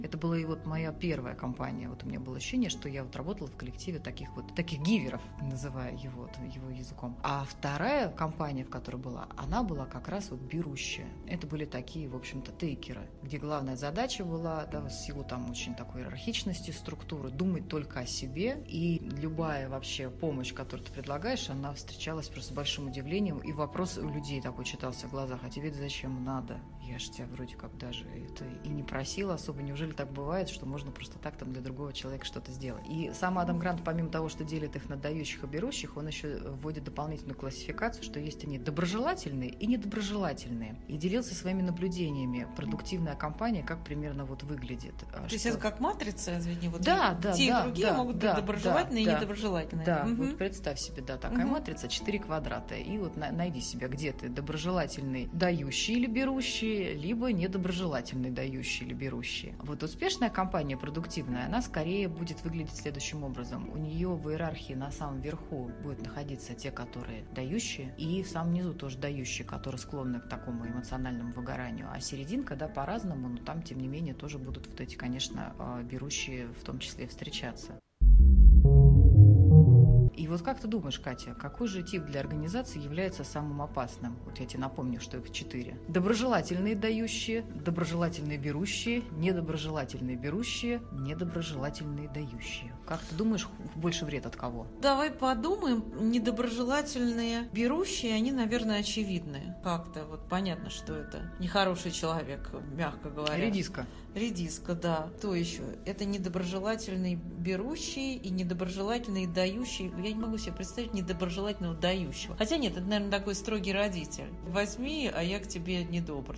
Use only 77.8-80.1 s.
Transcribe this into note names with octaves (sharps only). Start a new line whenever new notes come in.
F#1
C2
G1
B1
C#3
A#1
F#2
G#2
F#2
D#3
B2
D#1